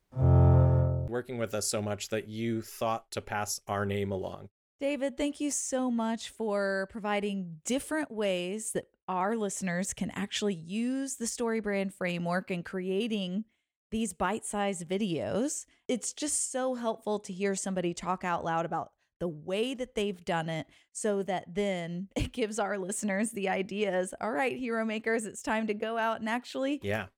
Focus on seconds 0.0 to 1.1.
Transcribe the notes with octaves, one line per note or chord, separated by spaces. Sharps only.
F2 C3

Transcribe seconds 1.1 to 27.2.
working with us so much that you thought to pass our name along David, thank you so much for providing different ways that our listeners can actually use the StoryBrand framework and creating these bite sized videos. It's just so helpful to hear somebody talk out loud about the way that they've done it so that then it gives our listeners the ideas. All right, hero makers, it's time to go out and actually yeah.